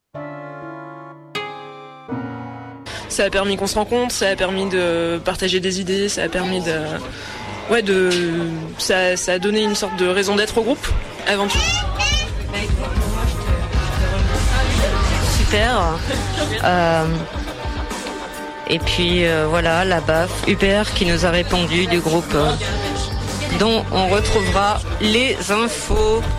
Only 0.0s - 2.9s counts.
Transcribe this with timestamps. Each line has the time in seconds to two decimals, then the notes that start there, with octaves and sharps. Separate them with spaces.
0.14 D3 C#4 D4 F4 E5
0.62 E4
1.35 C4 G#4 D6
2.09 F2 A#2 C#4 A#4 B4 F#5